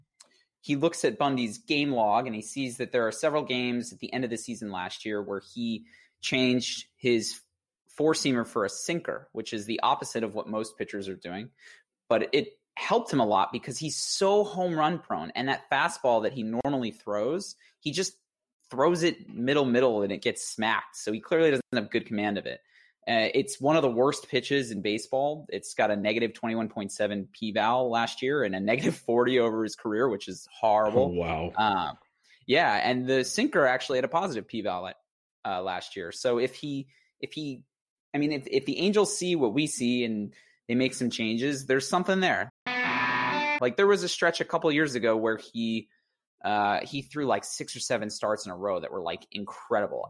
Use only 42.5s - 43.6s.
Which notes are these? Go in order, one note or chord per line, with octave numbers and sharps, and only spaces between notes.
B3
F2 B2
D4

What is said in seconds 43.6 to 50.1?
Like there was a stretch a couple years ago where he, uh, he threw like six or seven starts in a row that were like incredible,